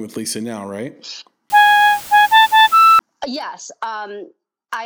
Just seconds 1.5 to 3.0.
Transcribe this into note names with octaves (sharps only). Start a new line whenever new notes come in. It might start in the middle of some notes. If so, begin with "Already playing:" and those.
G#5
G#5
A5
A5
E6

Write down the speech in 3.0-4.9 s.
Yes, um, I